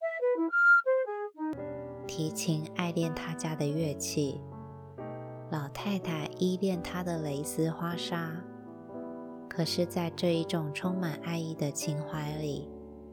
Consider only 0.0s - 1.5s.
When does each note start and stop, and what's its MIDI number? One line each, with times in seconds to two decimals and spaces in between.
0.03 0.19 76
0.21 0.36 71
0.37 0.49 64
0.49 0.79 89
0.85 1.04 72
1.05 1.25 68
1.35 1.50 63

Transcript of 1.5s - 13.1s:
提琴爱恋他家的乐器，老太太依恋他的蕾丝花纱。可是，在这一种充满爱意的情怀里，